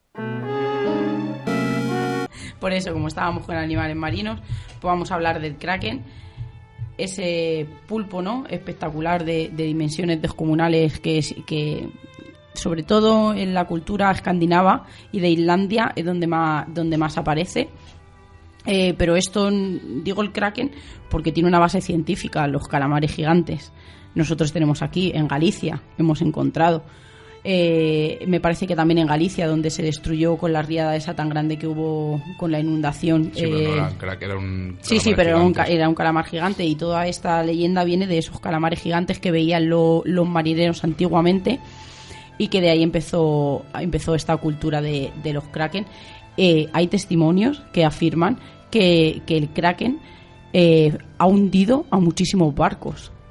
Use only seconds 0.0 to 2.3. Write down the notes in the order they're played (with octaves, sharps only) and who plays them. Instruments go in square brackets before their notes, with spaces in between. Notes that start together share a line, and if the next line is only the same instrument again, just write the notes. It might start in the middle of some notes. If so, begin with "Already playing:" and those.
[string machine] B2 [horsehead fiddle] A3
[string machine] C3 C#4 A5 [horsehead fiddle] G#4
[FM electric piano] G#3 D4 D#4
[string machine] C3 [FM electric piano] F#3 A3 A#3 [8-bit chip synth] C#4 A#4 [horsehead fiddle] E5
[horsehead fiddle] F#4